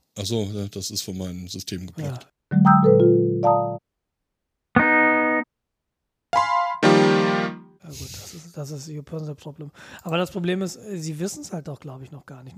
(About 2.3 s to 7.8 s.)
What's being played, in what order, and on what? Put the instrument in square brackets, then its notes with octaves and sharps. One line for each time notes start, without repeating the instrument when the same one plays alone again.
[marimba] D3 F#3 G#3
G5 A#5 D#6 E6 G6
A#2 A4 B4
F4
D5 F5 A5 A#5 D#6
[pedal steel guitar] B3 D#4
[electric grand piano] F5 G#5 B5 C6
D#3 F3 G3 A#3 F4 G4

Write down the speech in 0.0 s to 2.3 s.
Ach so, ja, das ist von meinem System Ja, geplagt.